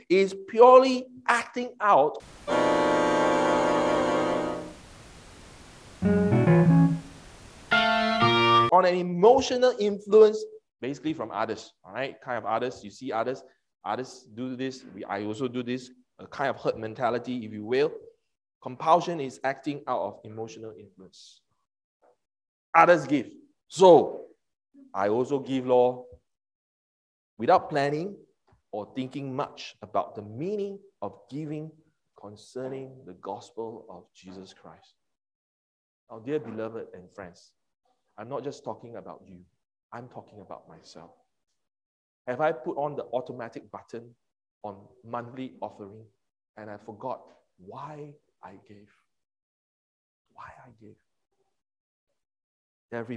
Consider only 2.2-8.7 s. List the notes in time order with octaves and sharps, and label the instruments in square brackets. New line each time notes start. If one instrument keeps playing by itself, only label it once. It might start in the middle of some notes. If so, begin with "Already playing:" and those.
[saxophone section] F2 B2 D#4 A#4 C5 D5
[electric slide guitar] F#2 G#3
B2 D4 E4 F#4
E3 F4 B4 C#5
E3 C#4
[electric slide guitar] A3 [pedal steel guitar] F5
[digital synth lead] A#2 [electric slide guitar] A#4 [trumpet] D6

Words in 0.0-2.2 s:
is purely acting out